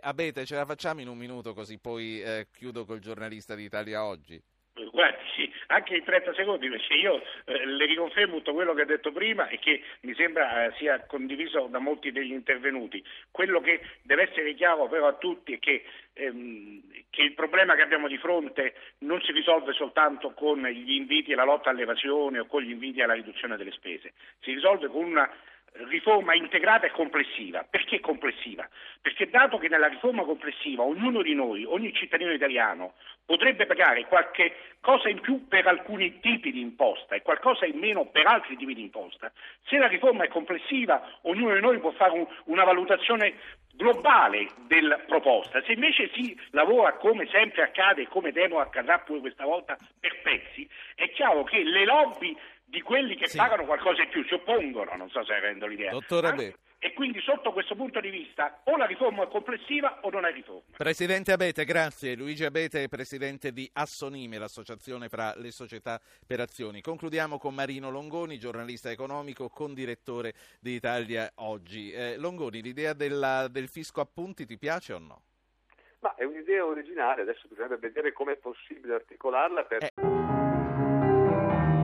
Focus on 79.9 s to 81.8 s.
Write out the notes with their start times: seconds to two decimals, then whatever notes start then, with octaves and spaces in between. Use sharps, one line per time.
79.98 G4
80.03 E2 G#4
80.27 C#3 G#3
80.52 C#2
80.76 C#3 G#3
81.01 G#2 G4
81.25 E3 G3
81.50 D#2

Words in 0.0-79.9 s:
Abete, ce la facciamo in un minuto così poi eh, chiudo col giornalista di Italia Oggi. Guardi, sì, anche in 30 secondi, perché io eh, le riconfermo tutto quello che ha detto prima e che mi sembra eh, sia condiviso da molti degli intervenuti. Quello che deve essere chiaro però a tutti è che, ehm, che il problema che abbiamo di fronte non si risolve soltanto con gli inviti alla lotta all'evasione o con gli inviti alla riduzione delle spese, si risolve con una riforma integrata e complessiva. Perché complessiva? Perché dato che nella riforma complessiva ognuno di noi, ogni cittadino italiano, potrebbe pagare qualche cosa in più per alcuni tipi di imposta e qualcosa in meno per altri tipi di imposta, se la riforma è complessiva ognuno di noi può fare un- una valutazione globale della proposta, se invece si lavora come sempre accade e come temo accadrà pure questa volta per pezzi, è chiaro che le lobby di quelli che Sì. pagano qualcosa in più si oppongono, non so se rendo l'idea. Dottor Ah, Abete. E quindi sotto questo punto di vista o la riforma è complessiva o non è riforma. Presidente Abete, grazie. Luigi Abete è presidente di Assonime, l'associazione fra le società per azioni. Concludiamo con Marino Longoni, giornalista economico, condirettore di Italia Oggi. Eh, Longoni, l'idea della- del fisco a punti ti piace o no? Ma è un'idea originale, adesso bisognerebbe vedere come è possibile articolarla perché...